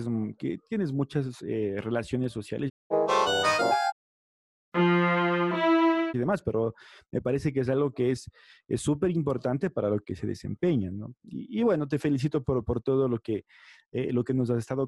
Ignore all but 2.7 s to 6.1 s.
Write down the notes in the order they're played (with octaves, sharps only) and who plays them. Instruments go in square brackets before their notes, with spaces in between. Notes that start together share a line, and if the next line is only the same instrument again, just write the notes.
[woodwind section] D#3 E3 G#3
[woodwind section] C#2 C5 C6 [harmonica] G3 A3
[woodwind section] E2 G2 [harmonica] F#5
[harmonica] D#3 B3 D#5
[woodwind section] C2 F#2 A#2 [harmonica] F5
[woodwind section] G5 G#5
[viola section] F3
E4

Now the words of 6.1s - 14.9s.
y demás, pero me parece que es algo que es súper importante para lo que se desempeña. ¿no? Y, bueno, te felicito por, por todo lo que, eh, lo que nos has estado